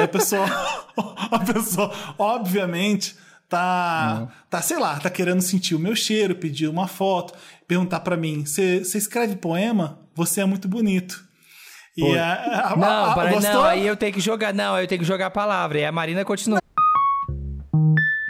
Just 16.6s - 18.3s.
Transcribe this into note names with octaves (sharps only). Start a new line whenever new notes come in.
D#6
C#6
C#2
D#3
A6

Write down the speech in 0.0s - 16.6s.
aí a pessoa, a pessoa, obviamente, tá, tá, sei lá, tá querendo sentir o meu cheiro, pedir uma foto, perguntar pra mim, você escreve poema? Você é muito bonito. E a, a, Não, a, para, não, aí eu tenho que jogar, não, aí eu tenho que jogar a palavra. E a Marina continua.